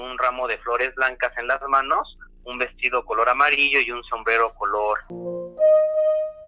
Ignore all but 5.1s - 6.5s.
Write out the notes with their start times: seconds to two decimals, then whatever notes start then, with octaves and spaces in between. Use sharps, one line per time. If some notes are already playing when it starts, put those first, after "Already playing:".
Already playing: A#2 F3
5.22 C5
5.58 D#5
5.95 D#5